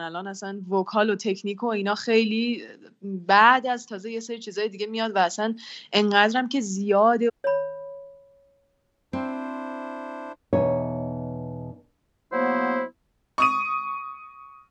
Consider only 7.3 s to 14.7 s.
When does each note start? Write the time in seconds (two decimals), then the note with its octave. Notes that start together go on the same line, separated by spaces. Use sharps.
7.44 C#5 B5
9.13 C4 D4 E4 C5
10.53 E2 B2 D#4 C#5 E5
12.32 F#3 A#3 B3 E4 C5
13.38 C#6 D#6 D#7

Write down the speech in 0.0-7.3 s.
الان اصلا vocal و تکنیک و اینا خیلی بعد از تازه یه سری چیزای دیگه میاد و اصلا انقدرم که زیاده